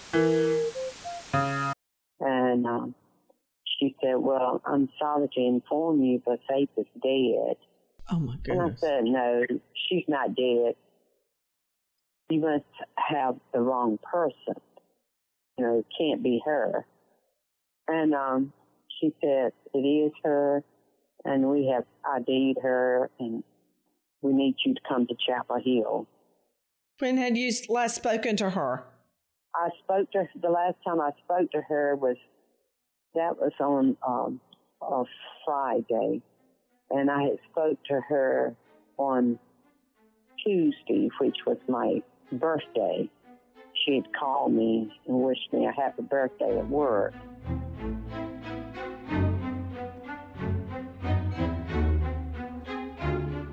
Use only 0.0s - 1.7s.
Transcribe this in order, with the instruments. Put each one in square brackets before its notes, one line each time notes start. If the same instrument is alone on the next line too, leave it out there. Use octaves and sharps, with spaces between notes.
[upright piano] E3 [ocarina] A#4
[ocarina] C5
F5
[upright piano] C#3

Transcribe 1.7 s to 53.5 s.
And, um, she said, well, I'm sorry to inform you, but Faith is dead. Oh my goodness. And I said, no, she's not dead. You must have the wrong person you know, it can't be her. And um, she said, it is her, and we have ID'd her, and we need you to come to Chapel Hill. When had you last spoken to her? I spoke to her, the last time I spoke to her was that was on um, uh, Friday, and I had spoke to her on Tuesday, which was my birthday. She had called me and wished me a happy birthday at work.